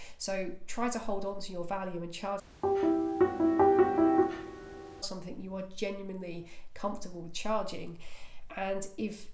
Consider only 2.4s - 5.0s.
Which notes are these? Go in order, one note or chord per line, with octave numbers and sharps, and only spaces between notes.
G4
E4
F#4
E4
G4
F#4
E4
F#4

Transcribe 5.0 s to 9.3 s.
something you are genuinely comfortable with charging. And if